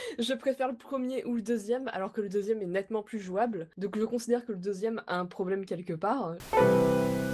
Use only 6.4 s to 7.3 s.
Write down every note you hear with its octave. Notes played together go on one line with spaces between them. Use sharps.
A4
C3 E3 G3 C4 B4